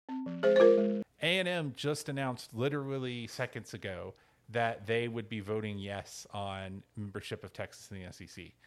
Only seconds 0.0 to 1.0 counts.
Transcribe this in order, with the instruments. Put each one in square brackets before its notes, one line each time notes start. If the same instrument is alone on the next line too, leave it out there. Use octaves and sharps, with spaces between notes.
[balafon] C4
F3
G#3 G#4 C5
C5
G#3 F4 A#4
G#3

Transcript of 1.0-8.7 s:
A and M just announced literally seconds ago that they would be voting yes on membership of Texas in the SEC.